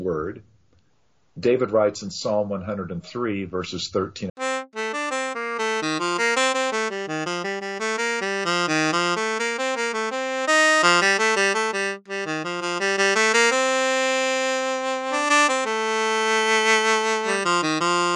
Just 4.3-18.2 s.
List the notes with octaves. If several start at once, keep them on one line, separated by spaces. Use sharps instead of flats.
C4
A3
D4
C4
A#3
A3
D#3
F3
A#3
C4
C4
A3
G3
D#3
F3
G3
G3
A3
A#3
G3
F3
D#3
F3
A3
A#3
C4
A#3
A3
C4
D#4
F3
G3
A3
G3
A3
G3
G3
D#3
F3
F3
G3
G3
A3
A#3
C4
D4
D4
C4
A3
G3
F3
D#3
F3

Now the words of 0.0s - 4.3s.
word. David writes in Psalm 103 verses 13